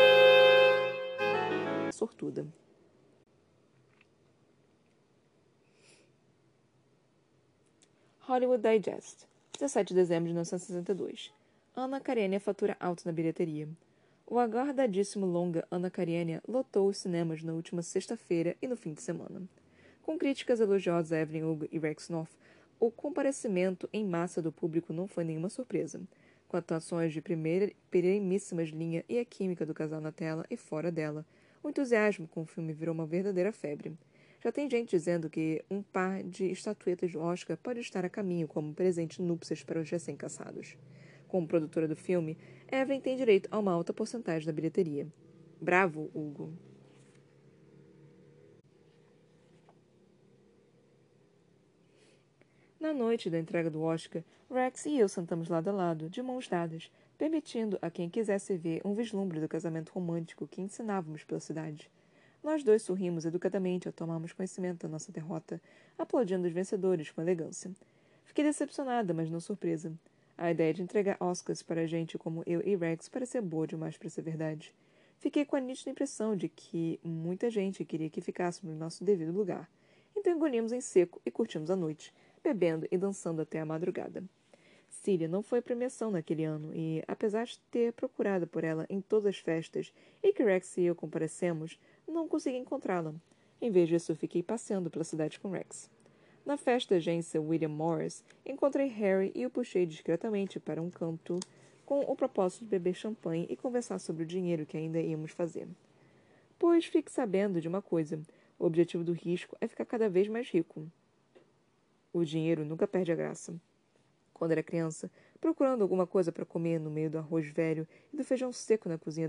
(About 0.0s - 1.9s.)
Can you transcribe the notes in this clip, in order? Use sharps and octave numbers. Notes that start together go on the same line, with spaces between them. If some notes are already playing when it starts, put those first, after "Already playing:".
Already playing: C3 F#3 G#4 C5
A2 E3 G#3 G#4 C5
F#4 A4
D#4 F#4
C#4 E4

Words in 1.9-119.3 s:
sortuda. Hollywood Digest, 17 de dezembro de 1962. Ana Karenina fatura alto na bilheteria. O aguardadíssimo longa Ana Karenina lotou os cinemas na última sexta-feira e no fim de semana. Com críticas elogiosas a Evelyn Hugo e Rex North, o comparecimento em massa do público não foi nenhuma surpresa. Com atuações de primeira, primeiríssimas linha e a química do casal na tela e fora dela, o entusiasmo com o filme virou uma verdadeira febre. Já tem gente dizendo que um par de estatuetas do Oscar pode estar a caminho como presente núpcias para os recém-casados. Como produtora do filme, Evelyn tem direito a uma alta porcentagem da bilheteria. Bravo, Hugo. Na noite da entrega do Oscar, Rex e eu sentamos lado a lado, de mãos dadas, permitindo a quem quisesse ver um vislumbre do casamento romântico que ensinávamos pela cidade. Nós dois sorrimos educadamente ao tomarmos conhecimento da nossa derrota, aplaudindo os vencedores com elegância. Fiquei decepcionada, mas não surpresa. A ideia de entregar Oscars para gente como eu e Rex parecia boa demais para ser verdade. Fiquei com a nítida impressão de que muita gente queria que ficássemos no nosso devido lugar. Então engolimos em seco e curtimos a noite, bebendo e dançando até a madrugada. Síria não foi premiação naquele ano e, apesar de ter procurado por ela em todas as festas e que Rex e eu comparecemos, não consegui encontrá-la. Em vez disso, fiquei passeando pela cidade com Rex. Na festa da agência William Morris, encontrei Harry e o puxei discretamente para um canto com o propósito de beber champanhe e conversar sobre o dinheiro que ainda íamos fazer. Pois fique sabendo de uma coisa: o objetivo do risco é ficar cada vez mais rico. O dinheiro nunca perde a graça. Quando era criança, procurando alguma coisa para comer no meio do arroz velho e do feijão seco na cozinha